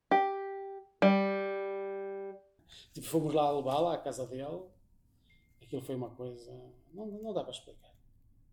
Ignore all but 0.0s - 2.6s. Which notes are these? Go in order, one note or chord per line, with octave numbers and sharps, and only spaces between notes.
G4
G3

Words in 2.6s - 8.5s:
tipo, fomos lá levá-la à casa dele, aquilo foi uma coisa. Não, não dá para explicar.